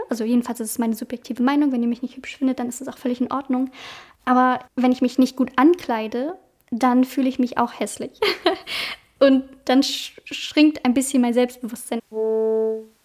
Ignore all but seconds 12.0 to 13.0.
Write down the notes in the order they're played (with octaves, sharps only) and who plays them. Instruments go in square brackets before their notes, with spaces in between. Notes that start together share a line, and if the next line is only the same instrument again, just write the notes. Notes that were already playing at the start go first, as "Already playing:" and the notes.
[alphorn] A3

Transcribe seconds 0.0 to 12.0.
Also jedenfalls ist es meine subjektive Meinung. Wenn ihr mich nicht hübsch findet, dann ist es auch völlig in Ordnung. Aber wenn ich mich nicht gut ankleide, dann fühle ich mich auch hässlich. Und dann schrinkt ein bisschen mein Selbstbewusstsein.